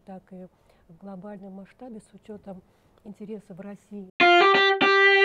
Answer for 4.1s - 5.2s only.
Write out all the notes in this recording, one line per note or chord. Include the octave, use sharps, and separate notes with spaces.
F4
G4
G4
G4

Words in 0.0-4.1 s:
так и в глобальном масштабе с учетом интересов России